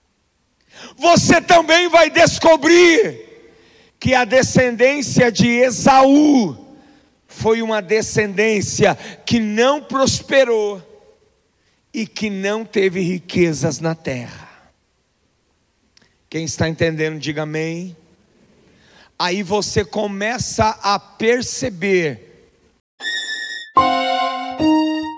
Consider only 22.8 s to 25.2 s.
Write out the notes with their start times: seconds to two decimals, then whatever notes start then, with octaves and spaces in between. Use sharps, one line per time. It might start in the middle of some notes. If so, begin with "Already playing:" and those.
23.01 A6 A#6
23.77 C4 F5 F#5 C6
24.59 D#4 A#5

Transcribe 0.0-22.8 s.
você também vai descobrir que a descendência de Esaú foi uma descendência que não prosperou e que não teve riquezas na terra. Quem está entendendo, diga amém. Aí você começa a perceber